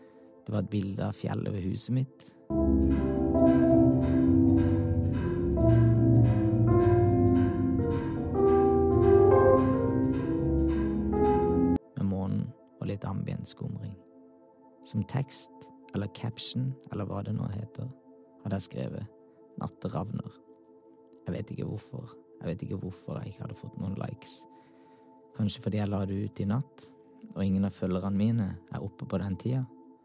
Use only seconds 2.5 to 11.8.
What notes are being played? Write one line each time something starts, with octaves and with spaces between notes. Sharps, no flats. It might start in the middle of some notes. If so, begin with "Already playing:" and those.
Already playing: C#2 E3 G#3 E4
F2
C#3
G3
E2
C3 E4
E3
E4
C2
F2
E3
G1
E2
E3
F1
C#3
F3
C#2
A#2 E4
G#3
C2
G#2
E3
A#1
G2 F4
F3
G#1
F2
E3
F1
C#3 A#4
E3
E2
E2 G4
C#3
E1
G2 F4
G4
G3
G#4
G#1 C5
C3 C5
G3
A#4
C2
C#3
E3
C#2
E3
G#3
E2
C3 G#4
F3
F2